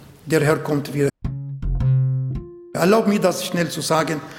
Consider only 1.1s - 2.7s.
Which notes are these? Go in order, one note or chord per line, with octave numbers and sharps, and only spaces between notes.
C#3
F1
C3
F4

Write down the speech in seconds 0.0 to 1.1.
Der Herr kommt wieder.